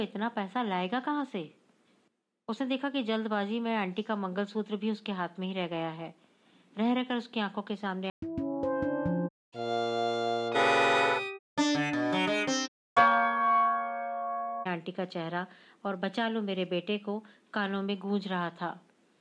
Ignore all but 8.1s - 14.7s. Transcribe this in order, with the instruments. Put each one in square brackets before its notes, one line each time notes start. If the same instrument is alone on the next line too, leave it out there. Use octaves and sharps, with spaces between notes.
[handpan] E4
C#4
C5
D4
F3
[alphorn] A#2 [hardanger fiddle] F5
[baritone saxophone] C#3 [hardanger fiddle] G4 D#6 [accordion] A4 B4
[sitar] D4
D3
B2
F#3
G#3
C4
[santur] A#3 C#5 G5 A5